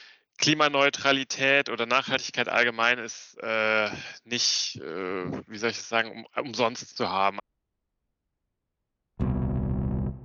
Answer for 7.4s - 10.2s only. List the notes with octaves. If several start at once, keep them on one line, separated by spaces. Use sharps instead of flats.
D#1 C2 B2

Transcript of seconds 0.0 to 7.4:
Klimaneutralität oder Nachhaltigkeit allgemein ist äh, nicht, äh, wie soll ich das sagen, um, umsonst zu haben.